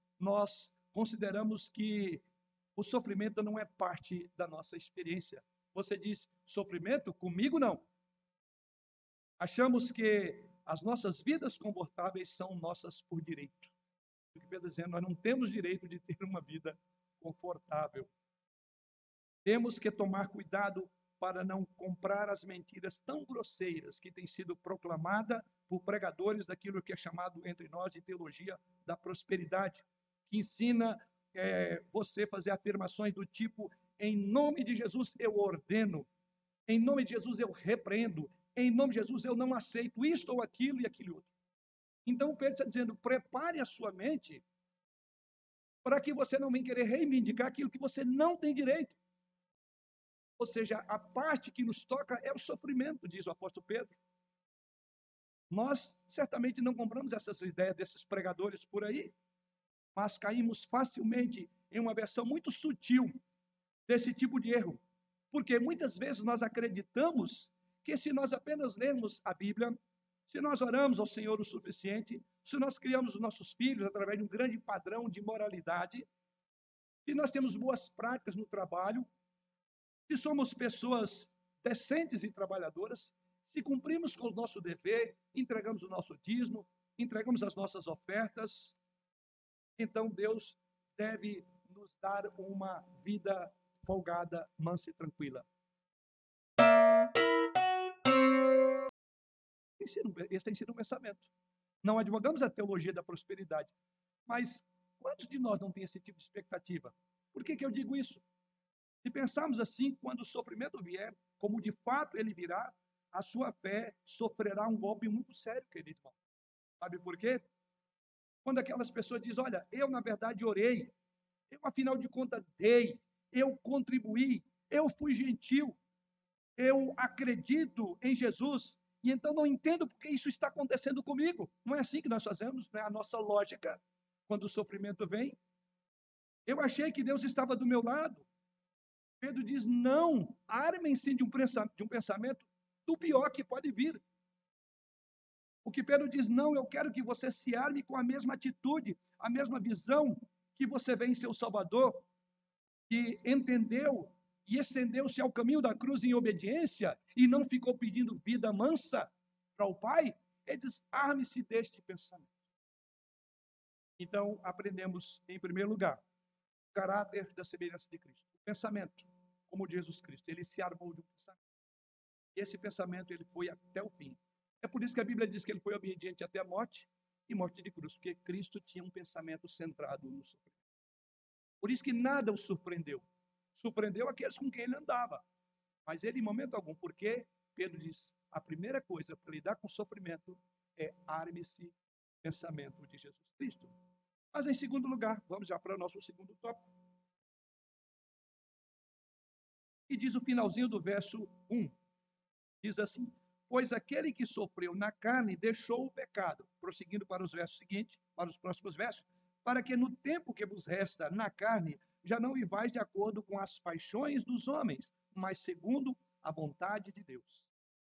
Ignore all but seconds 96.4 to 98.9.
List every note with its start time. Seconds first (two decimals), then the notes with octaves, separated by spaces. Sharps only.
96.58 A#3 D5 E5
97.15 E4 A#4
97.55 F#4
98.05 C4 C#5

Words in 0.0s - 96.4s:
nós consideramos que o sofrimento não é parte da nossa experiência. Você diz sofrimento? Comigo não. Achamos que as nossas vidas confortáveis são nossas por direito. O que Pedro está dizendo, nós não temos direito de ter uma vida confortável. Temos que tomar cuidado para não comprar as mentiras tão grosseiras que têm sido proclamada por pregadores daquilo que é chamado entre nós de teologia da prosperidade, que ensina é, você fazer afirmações do tipo: em nome de Jesus eu ordeno, em nome de Jesus eu repreendo, em nome de Jesus eu não aceito isto ou aquilo e aquilo outro. Então o Pedro está dizendo: prepare a sua mente para que você não venha querer reivindicar aquilo que você não tem direito. Ou seja, a parte que nos toca é o sofrimento, diz o apóstolo Pedro. Nós certamente não compramos essas ideias desses pregadores por aí mas caímos facilmente em uma versão muito sutil desse tipo de erro. Porque muitas vezes nós acreditamos que se nós apenas lermos a Bíblia, se nós oramos ao Senhor o suficiente, se nós criamos os nossos filhos através de um grande padrão de moralidade, se nós temos boas práticas no trabalho, se somos pessoas decentes e trabalhadoras, se cumprimos com o nosso dever, entregamos o nosso dízimo, entregamos as nossas ofertas, então Deus deve nos dar uma vida folgada, mansa e tranquila.